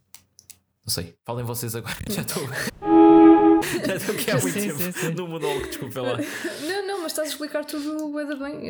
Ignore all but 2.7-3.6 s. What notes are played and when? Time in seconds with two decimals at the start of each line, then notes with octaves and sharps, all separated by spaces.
2.85 E4 G#4